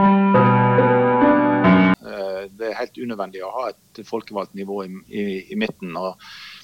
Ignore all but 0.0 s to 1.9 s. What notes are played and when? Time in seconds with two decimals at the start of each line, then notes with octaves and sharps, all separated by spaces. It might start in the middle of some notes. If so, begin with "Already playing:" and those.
Already playing: G3
0.34 B2
0.78 B3
1.21 D4
1.64 F#2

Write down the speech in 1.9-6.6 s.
Eh, det er helt unødvendig å ha et folkevalgt nivå i, i, i midten. og